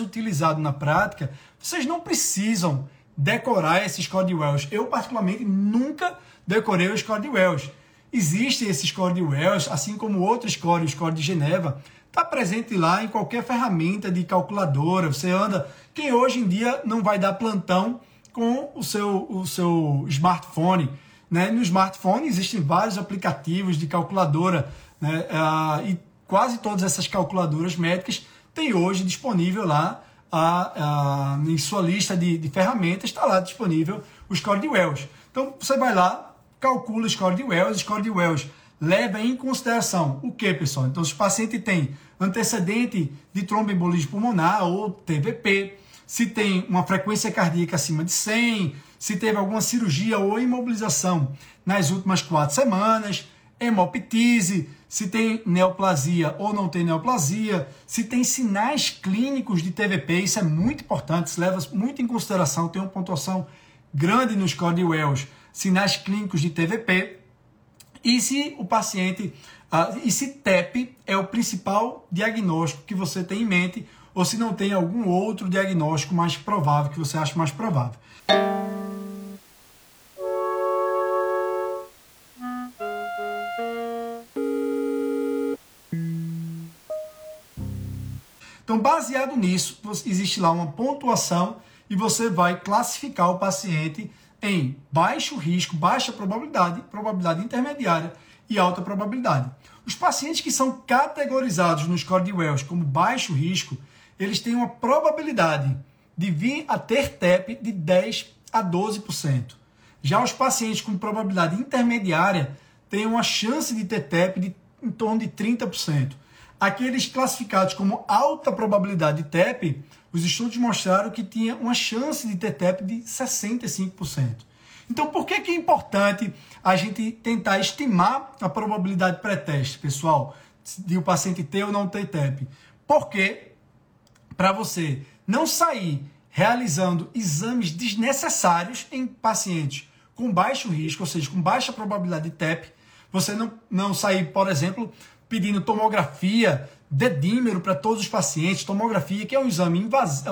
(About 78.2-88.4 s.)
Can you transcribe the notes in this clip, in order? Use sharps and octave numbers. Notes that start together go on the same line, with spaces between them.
G3 A3 G4 D#5 E5 G5
F#4 A4 C#5
B3
G#3 F5
G#3
A#3
C#4 G#4 A#4
E3
D#5
C2 G2 C3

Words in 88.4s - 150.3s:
Então, baseado nisso, existe lá uma pontuação e você vai classificar o paciente em baixo risco, baixa probabilidade, probabilidade intermediária e alta probabilidade. Os pacientes que são categorizados no score de Wells como baixo risco, eles têm uma probabilidade de vir a ter TEP de 10 a 12%. Já os pacientes com probabilidade intermediária têm uma chance de ter TEP de em torno de 30%. Aqueles classificados como alta probabilidade de TEP, os estudos mostraram que tinha uma chance de ter TEP de 65%. Então, por que, que é importante a gente tentar estimar a probabilidade pré-teste, pessoal, de o paciente ter ou não ter TEP? Porque, para você não sair realizando exames desnecessários em pacientes com baixo risco, ou seja, com baixa probabilidade de TEP, você não, não sair, por exemplo, pedindo tomografia dedímero para todos os pacientes, tomografia que é um exame, invas...